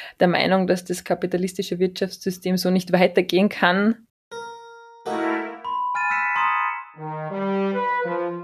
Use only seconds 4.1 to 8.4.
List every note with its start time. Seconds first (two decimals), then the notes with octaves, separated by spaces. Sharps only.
4.32 A#4
5.06 A3 A#3 D#4 E4 F#4 A4 A#4
5.65 B5 C6
5.95 G#5 F6 A6 D#7
6.10 E6 F#6 B6 C#7 E7
6.35 A#5 C6 D#6 G#6 C#7 E7
6.97 D#3
7.30 G3
7.73 B4
8.04 F3